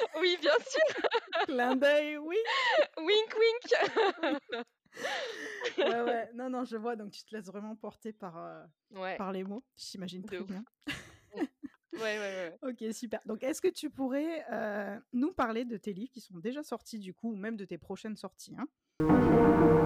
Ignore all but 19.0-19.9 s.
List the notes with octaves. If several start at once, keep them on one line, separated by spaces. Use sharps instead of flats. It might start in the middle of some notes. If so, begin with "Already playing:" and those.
Already playing: D#3
G2 B3
E3
A#3
G2
E3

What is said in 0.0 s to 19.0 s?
Oui, bien sûr. Clin d'œil, oui. Wink wink. Ouais, ouais, non, non, je vois, donc tu te laisses vraiment porter par, Ouais. par les mots. De très bien. Ouais, ouais, ouais. OK, super. Donc est-ce que tu pourrais, heu, nous parler de tes livres qui sont déjà sortis, du coup, ou même de tes prochaines sorties, hein?